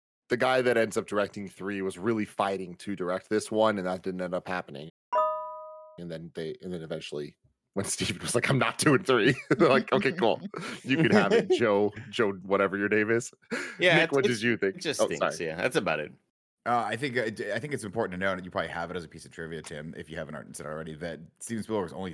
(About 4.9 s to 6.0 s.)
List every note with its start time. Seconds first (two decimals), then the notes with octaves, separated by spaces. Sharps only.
5.13 B5
5.15 D#5
5.18 D#6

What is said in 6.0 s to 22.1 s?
And then they, and then eventually, when Steven was like, "I'm not doing three, they're like, "Okay, cool, you can have it, Joe, Joe, whatever your name is." Yeah, Nick, what it's- did you think? it just Oh, stinks. Yeah, that's about it. Uh, I think I think it's important to know, and you probably have it as a piece of trivia, Tim, if you haven't already said already, that Steven Spielberg's only